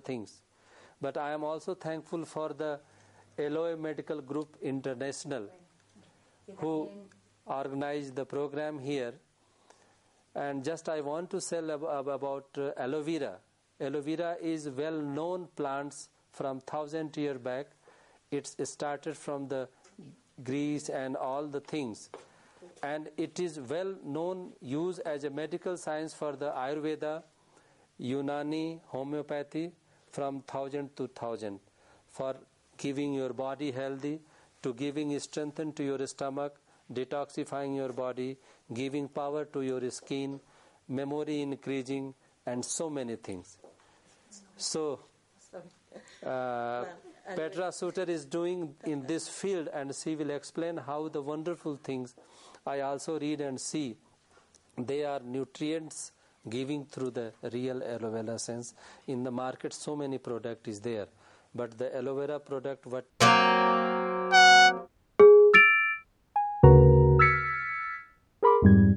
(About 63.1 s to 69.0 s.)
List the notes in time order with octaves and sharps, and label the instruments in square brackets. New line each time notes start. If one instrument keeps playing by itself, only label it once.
[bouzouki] F#3 A#3 C4
[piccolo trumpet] F#5
[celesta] G#4
E6 A6 D7 F7
[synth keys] G#5
D2 C#3 F#4 A#4 B4 A#5
E6 F6 G#6 A6 B6 C#7
G#4 A#4 B5 C6 D6
F2 G#2 G3 G#6